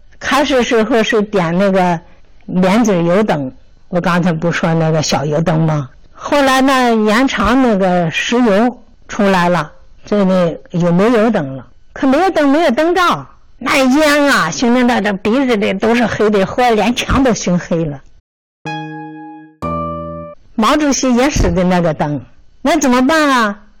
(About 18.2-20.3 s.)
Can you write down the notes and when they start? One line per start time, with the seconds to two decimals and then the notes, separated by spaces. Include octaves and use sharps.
18.65 D#3 G#5
19.62 E2 D5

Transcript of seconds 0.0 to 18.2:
开始时候是点那个棉籽油灯，我刚才不说那个小油灯吗？后来呢，延长那个石油出来了，这里有煤油灯了。可煤油灯没有灯罩，那烟啊，熏的那这鼻子的都是黑的，后来连墙都熏黑了。